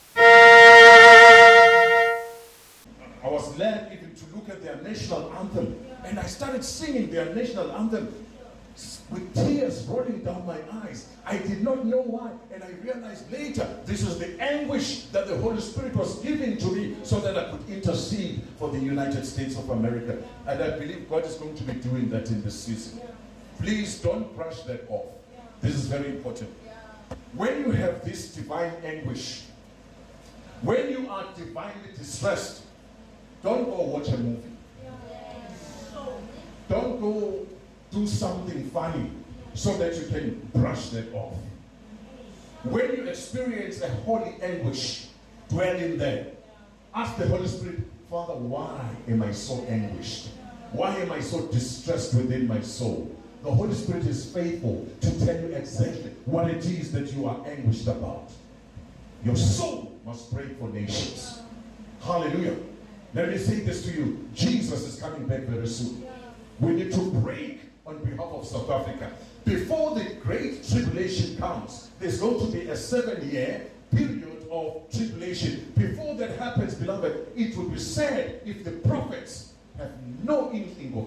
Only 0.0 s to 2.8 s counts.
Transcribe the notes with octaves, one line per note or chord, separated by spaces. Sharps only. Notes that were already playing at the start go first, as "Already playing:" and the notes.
A#4 F5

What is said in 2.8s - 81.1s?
I was led even to look at their national anthem, and I started singing their national anthem with tears rolling down my eyes. I did not know why, and I realized later this was the anguish that the Holy Spirit was giving to me so that I could intercede for the United States of America. And I believe God is going to be doing that in this season. Please don't brush that off. This is very important. When you have this divine anguish, when you are divinely distressed, don't go watch a movie. Don't go do something funny so that you can brush that off. When you experience a holy anguish, dwell in there. Ask the Holy Spirit, Father, why am I so anguished? Why am I so distressed within my soul? The Holy Spirit is faithful to tell you exactly what it is that you are anguished about. Your soul must pray for nations. Hallelujah. Let me say this to you. Jesus is coming back very soon. We need to break on behalf of South Africa. Before the great tribulation comes, there's going to be a seven year period of tribulation. Before that happens, beloved, it will be sad if the prophets have no inkling of